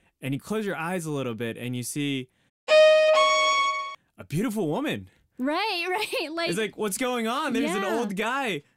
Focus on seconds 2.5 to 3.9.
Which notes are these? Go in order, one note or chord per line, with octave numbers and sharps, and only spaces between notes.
D#5
C#6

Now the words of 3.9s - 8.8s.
a beautiful woman. Right, right. Like, It's like, what's going on? There's an old guy,